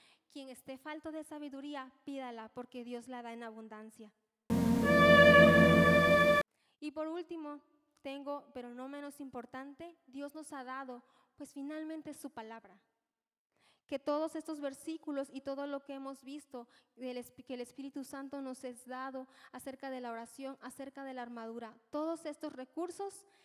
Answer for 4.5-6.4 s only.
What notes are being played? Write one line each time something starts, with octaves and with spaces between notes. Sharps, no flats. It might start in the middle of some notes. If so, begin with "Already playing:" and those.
Already playing: F2 C3 G3 A#3
F2 E3 A3 D5
D5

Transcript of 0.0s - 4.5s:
quien esté falto de sabiduría, pídala, porque Dios la da en abundancia.